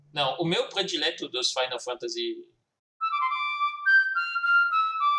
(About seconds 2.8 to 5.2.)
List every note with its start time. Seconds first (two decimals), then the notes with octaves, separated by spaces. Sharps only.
3.01 E6
3.12 D6
3.21 C6
3.30 D6
3.86 G6
4.15 F6
4.43 F6
4.71 E6
5.00 D6